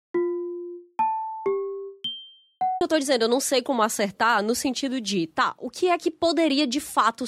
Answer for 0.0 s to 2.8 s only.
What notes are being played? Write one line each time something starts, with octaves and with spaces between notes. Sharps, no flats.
F4
A5
G4
G7
F#5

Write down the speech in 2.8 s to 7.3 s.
eu tô dizendo. Eu não sei como acertar no sentido de, tá, o que é que poderia de fato